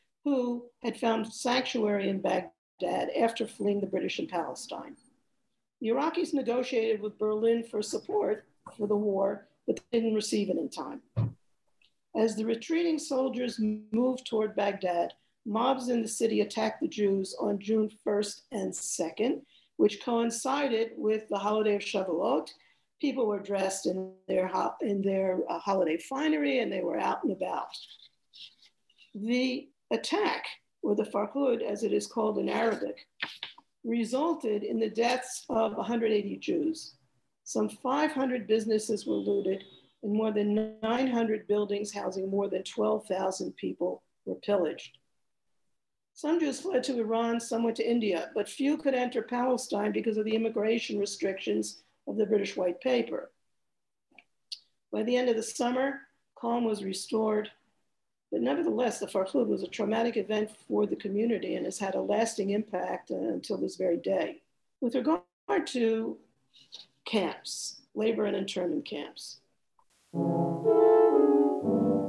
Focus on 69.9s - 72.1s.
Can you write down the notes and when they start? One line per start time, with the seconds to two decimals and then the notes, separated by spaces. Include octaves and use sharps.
70.14 C#3 E3 F3
70.64 E4 F4 G#4 A4
71.09 C#4 D4 F#4 G#4
71.62 G2 A#2 E3 G3 A3 B3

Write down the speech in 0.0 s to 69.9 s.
who had found sanctuary in Baghdad after fleeing the British in Palestine. The Iraqis negotiated with Berlin for support for the war, but they didn't receive it in time. As the retreating soldiers moved toward Baghdad, mobs in the city attacked the Jews on June 1st and 2nd, which coincided with the holiday of Shavuot. People were dressed in their, in their uh, holiday finery and they were out and about. The attack, or the Farhud as it is called in Arabic, resulted in the deaths of 180 Jews. Some 500 businesses were looted, and more than 900 buildings housing more than 12,000 people were pillaged. Some Jews fled to Iran, some went to India, but few could enter Palestine because of the immigration restrictions of the British White Paper. By the end of the summer, calm was restored, but nevertheless, the Farhud was a traumatic event for the community and has had a lasting impact uh, until this very day. With regard to camps, labor and internment camps,